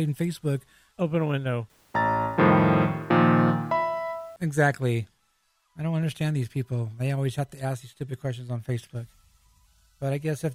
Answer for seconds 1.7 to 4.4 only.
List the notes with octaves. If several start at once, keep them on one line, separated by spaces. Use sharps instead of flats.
A1 A#5 A6
F2 A2 D#3 F3 G3
A#2 D#3 F3
E5 B5